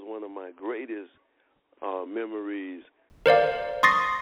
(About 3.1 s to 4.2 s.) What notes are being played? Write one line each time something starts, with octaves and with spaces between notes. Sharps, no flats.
A#4 C5 D5 F5
C6 C#6 D#6 A6 A#6 C7